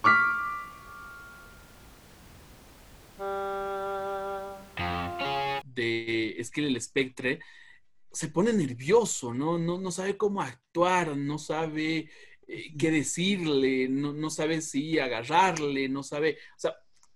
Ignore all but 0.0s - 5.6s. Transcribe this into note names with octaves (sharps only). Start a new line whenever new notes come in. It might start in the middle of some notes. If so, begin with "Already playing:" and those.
C#6 D6 F6 B6
G3
F2 F4
C#4 G#4